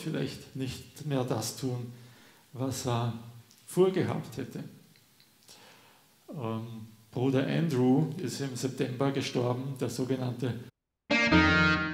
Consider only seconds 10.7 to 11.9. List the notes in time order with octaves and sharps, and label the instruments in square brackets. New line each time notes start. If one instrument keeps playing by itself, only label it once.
[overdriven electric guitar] A#3 [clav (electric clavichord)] D4
[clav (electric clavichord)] F2 D#4 [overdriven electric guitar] D#3